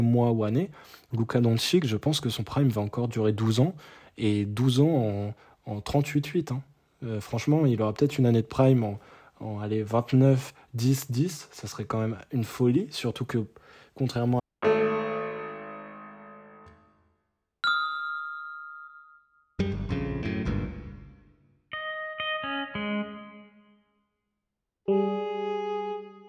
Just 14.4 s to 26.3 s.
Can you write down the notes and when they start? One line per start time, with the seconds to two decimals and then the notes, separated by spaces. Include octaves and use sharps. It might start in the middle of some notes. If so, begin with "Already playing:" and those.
14.62 G#1 A3
17.64 D#6 F6
19.59 F#2 G3
19.72 G1
19.89 A#1 F2 C#3
20.23 F#2 A2
20.45 F#1 C#2 G2 A#2
21.73 D#5
22.20 D#5
22.44 C#4
22.75 G#3
24.88 G3 G#4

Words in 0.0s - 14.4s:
mois ou années. Luka Doncic, je pense que son prime va encore durer 12 ans et 12 ans en en 38-8 hein. euh, franchement, il aura peut-être une année de prime en en allez, 29 10 10, ça serait quand même une folie surtout que contrairement